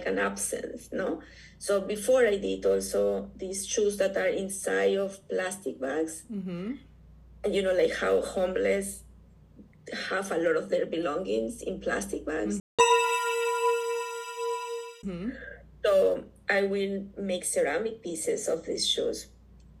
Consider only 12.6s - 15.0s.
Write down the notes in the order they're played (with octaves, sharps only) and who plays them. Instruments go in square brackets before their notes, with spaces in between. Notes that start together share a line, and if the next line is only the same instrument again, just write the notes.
[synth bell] A#4 B5 E7